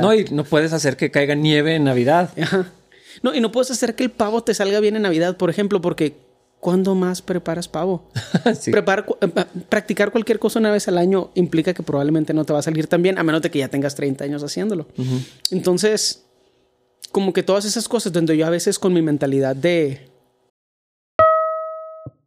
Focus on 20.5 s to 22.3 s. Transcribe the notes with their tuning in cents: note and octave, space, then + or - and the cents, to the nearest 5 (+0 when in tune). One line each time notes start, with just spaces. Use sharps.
D#5 +45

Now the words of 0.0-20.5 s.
No, y no puedes hacer que caiga nieve en Navidad. No, y no puedes hacer que el pavo te salga bien en Navidad, por ejemplo, porque ¿cuándo más preparas pavo? Preparar, eh, practicar cualquier cosa una vez al año implica que probablemente no te va a salir tan bien, a menos de que ya tengas 30 años haciéndolo. Entonces, como que todas esas cosas, donde yo a veces con mi mentalidad de